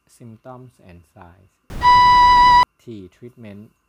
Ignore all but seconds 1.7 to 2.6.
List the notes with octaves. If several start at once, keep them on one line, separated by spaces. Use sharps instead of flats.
B5